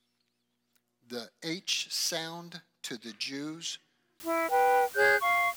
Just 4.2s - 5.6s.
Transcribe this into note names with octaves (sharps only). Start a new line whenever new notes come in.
E4
B4 G5
G#4 C#5 F#6 G6
F5 C#6